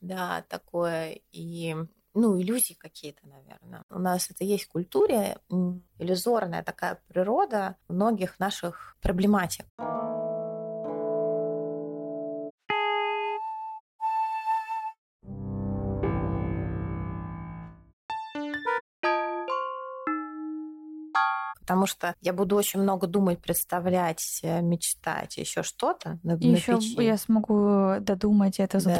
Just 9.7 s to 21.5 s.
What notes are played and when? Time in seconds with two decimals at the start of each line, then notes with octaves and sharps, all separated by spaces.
9.79 D#3 E3 A#3
9.95 A3
10.84 D3 E3
12.70 G#4 A5
14.01 A5
15.24 G1 C2 G2
16.03 A1
18.10 A5
18.35 D4
18.54 A6
18.66 A#4 B4
19.03 F4 D#5 A5 D#6 G#6 D7
19.48 C5 C6 C#6
20.07 D#4
21.15 G5 A5 C#6 D#6 F6 G#6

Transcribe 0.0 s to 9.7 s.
да, такое, и ну, иллюзии какие-то, наверное. У нас это есть в культуре, иллюзорная такая природа многих наших проблематик.